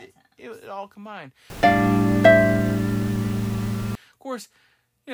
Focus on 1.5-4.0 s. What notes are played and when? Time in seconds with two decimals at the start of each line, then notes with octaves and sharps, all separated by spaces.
1.63 A2 G3 D4 D5 F5
2.24 C5 E5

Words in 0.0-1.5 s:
it, time. it, it all combined.